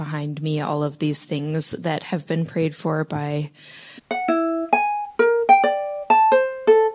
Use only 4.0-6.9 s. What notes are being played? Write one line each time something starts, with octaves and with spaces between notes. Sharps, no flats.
F#5
E4
G#5
A#4
G5
D5
A5
C5
A4